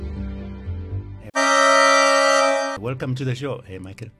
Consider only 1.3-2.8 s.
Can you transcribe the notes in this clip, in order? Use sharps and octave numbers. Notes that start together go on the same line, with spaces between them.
C#4 D#5 E5 A#5 D6 G6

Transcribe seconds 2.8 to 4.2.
Uh, welcome to the show, hey, Michael.